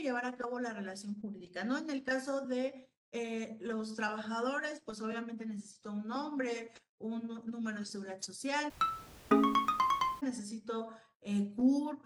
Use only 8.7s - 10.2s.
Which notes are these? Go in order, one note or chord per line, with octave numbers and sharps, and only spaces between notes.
E6
A3 C#4 G#4 D#6
C#6
C#6
D#6
C6
C#6
C6